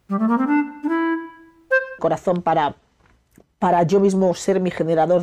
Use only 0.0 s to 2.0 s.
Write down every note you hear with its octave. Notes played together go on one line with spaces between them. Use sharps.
G3
A3
A#3
C4
D4
D4
E4
C5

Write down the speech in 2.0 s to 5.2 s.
corazón para para yo mismo ser mi generador